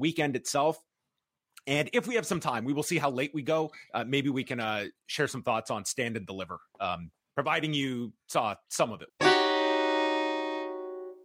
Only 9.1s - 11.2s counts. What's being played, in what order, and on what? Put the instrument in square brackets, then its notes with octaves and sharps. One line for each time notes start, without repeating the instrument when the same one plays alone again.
[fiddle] D#4 [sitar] F#4 G4 C#5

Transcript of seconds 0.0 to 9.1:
weekend itself. And if we have some time, we will see how late we go. Uh, maybe we can uh, share some thoughts on Stand and Deliver, um, providing you saw some of it.